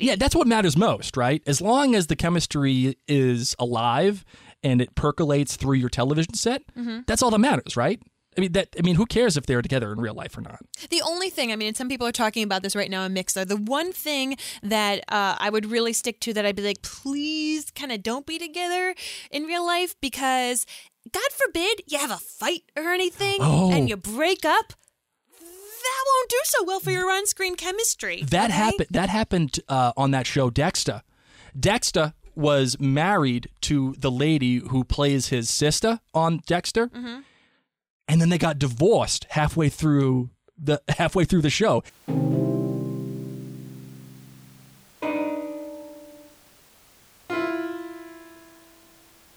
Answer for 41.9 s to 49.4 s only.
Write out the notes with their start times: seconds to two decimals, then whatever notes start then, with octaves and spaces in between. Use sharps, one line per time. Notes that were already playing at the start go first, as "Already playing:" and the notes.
42.08 C3 D#3 G#3 C4 C#4
42.31 G3 E4 C5
45.02 D4 D#4 B4
47.30 E4 F4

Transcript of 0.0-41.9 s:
Yeah, that's what matters most, right? As long as the chemistry is alive and it percolates through your television set, Mm-hmm. that's all that matters, right? I mean that. I mean, who cares if they're together in real life or not? The only thing, I mean, and some people are talking about this right now in Mixer. The one thing that uh, I would really stick to that I'd be like, please, kind of don't be together in real life because, God forbid, you have a fight or anything Oh. and you break up. That won't do so well for your on-screen chemistry. That okay? happened. That happened uh, on that show, Dexter. Dexter was married to the lady who plays his sister on Dexter, Mm-hmm. and then they got divorced halfway through the halfway through the show.